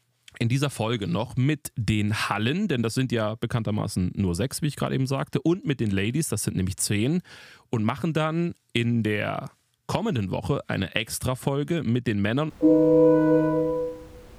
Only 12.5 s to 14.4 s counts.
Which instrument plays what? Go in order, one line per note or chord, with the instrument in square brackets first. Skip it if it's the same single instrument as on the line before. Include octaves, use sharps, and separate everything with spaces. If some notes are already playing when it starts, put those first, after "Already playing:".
[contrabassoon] D#3 [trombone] B4